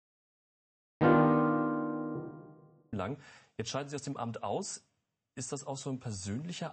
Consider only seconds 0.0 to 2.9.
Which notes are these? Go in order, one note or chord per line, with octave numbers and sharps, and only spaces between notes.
D#3 B3 D4 F4 G4